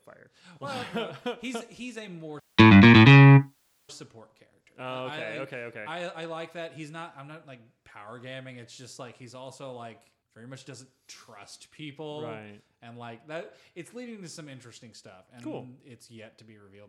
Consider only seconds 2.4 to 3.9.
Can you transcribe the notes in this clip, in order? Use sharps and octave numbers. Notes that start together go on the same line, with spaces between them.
A2
G2
A#2
A2
C#3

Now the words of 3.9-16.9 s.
support character. Oh, okay, I- okay, okay. I, I like that. He's not. I'm not like power gaming. It's just like he's also like very much doesn't trust people. Right. And like that, it's leading to some interesting stuff. And Cool. it's yet to be revealed